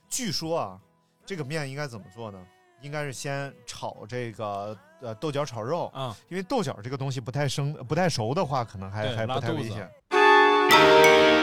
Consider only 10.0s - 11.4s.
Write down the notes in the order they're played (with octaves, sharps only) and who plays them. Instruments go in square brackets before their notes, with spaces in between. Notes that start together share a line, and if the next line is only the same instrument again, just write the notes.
[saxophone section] D4 F#4 [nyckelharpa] G#4 A5
[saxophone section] D3 D#3 [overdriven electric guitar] A#3 D#4 [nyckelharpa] G4 [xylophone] A#5 E6 B6
[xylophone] C#7